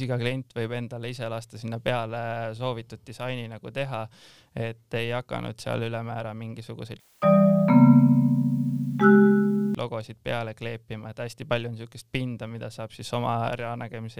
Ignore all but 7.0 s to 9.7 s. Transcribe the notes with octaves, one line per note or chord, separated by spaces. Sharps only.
E3 G3 D5 D#6
C#3 A#3 B3
G#3 G4 E6 F#6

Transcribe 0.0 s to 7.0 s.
iga klient võib endale ise lasta sinna peale soovitud disaini nagu teha. et ei hakanud seal ülemäära mingisuguseid